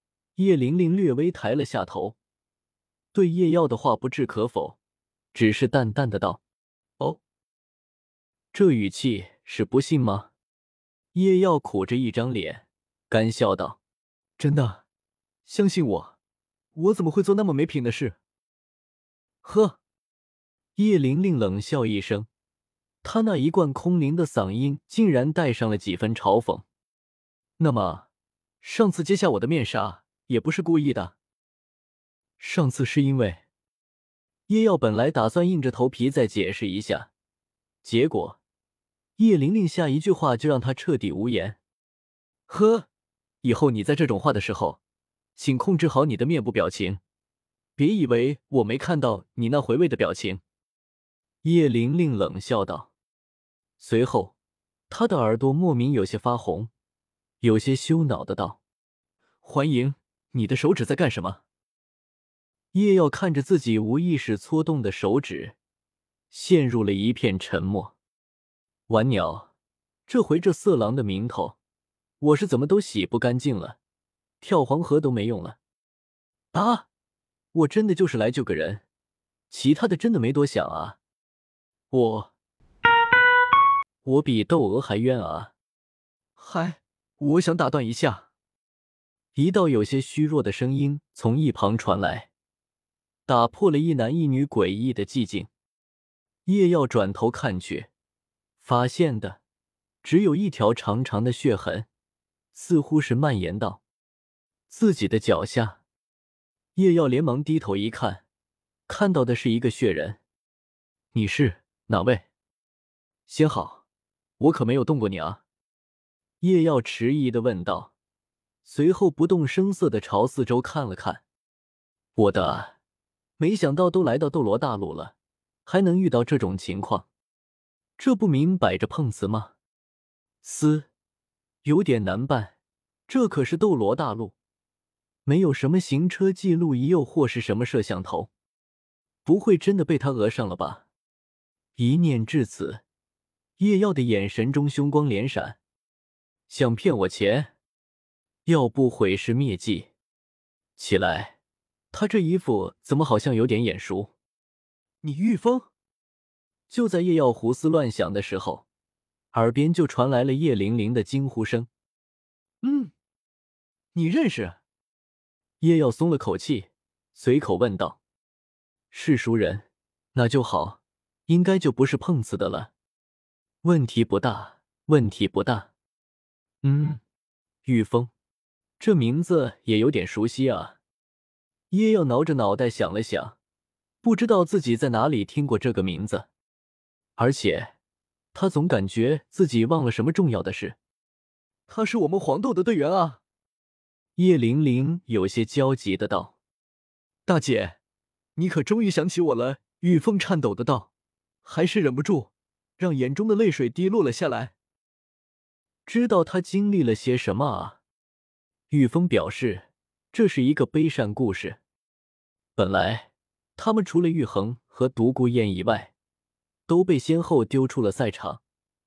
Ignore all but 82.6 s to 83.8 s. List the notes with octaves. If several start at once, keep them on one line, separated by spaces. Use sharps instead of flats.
A#4
B4
C#6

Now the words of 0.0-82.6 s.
叶玲玲略微抬了下头，对叶耀的话不置可否，只是淡淡的道：“哦。”这语气是不信吗？叶耀苦着一张脸，干笑道：“真的，相信我，我怎么会做那么没品的事？”呵，叶玲玲冷笑一声。他那一贯空灵的嗓音竟然带上了几分嘲讽。那么，上次揭下我的面纱也不是故意的。上次是因为叶耀本来打算硬着头皮再解释一下，结果叶玲玲下一句话就让他彻底无言。呵，以后你在这种话的时候，请控制好你的面部表情，别以为我没看到你那回味的表情。叶玲玲冷笑道。随后，他的耳朵莫名有些发红，有些羞恼的道：“欢迎，你的手指在干什么？”叶耀看着自己无意识搓动的手指，陷入了一片沉默。玩鸟，这回这色狼的名头，我是怎么都洗不干净了，跳黄河都没用了。啊，我真的就是来救个人，其他的真的没多想啊，我。